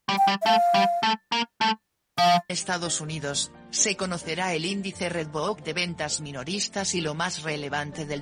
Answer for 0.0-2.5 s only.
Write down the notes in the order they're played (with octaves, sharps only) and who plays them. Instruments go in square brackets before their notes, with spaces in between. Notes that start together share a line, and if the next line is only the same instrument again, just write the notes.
[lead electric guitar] G3
[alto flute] G5
[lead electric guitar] G3
[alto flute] E5
[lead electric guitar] A3 [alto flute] F5
[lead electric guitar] G3
A3
A#3
A3
[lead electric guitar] F3 [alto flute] F5